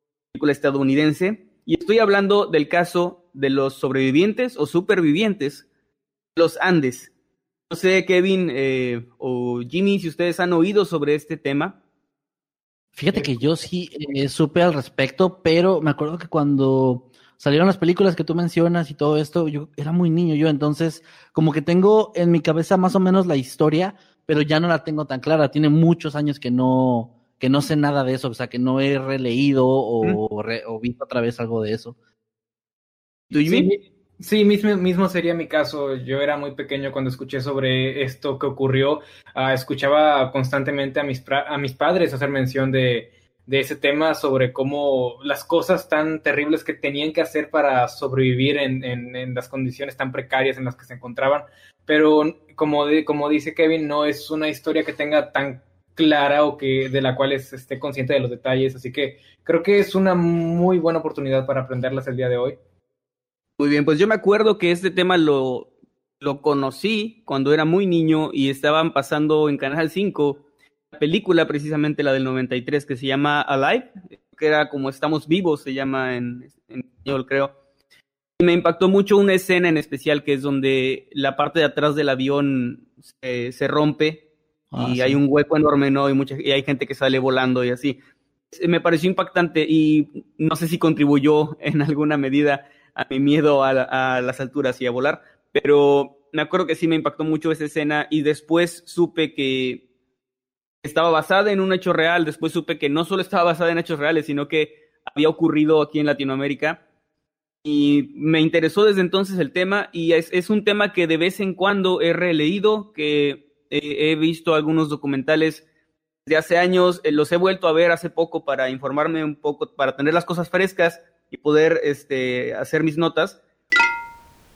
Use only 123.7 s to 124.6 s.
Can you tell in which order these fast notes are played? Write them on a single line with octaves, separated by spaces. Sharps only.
B6 F6 A#5 C7